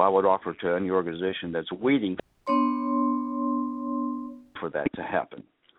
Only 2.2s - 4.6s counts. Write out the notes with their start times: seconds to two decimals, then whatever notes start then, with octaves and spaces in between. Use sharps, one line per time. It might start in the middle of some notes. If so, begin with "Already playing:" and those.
2.47 B3 D4 C#5 C6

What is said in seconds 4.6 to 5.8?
for that to happen